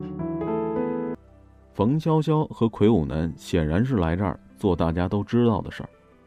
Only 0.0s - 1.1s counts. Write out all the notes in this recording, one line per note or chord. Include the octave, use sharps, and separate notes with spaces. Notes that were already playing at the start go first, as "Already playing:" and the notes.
Already playing: D#2 D3 F#3
E3 E4
G#4
A3 A4
B3 B4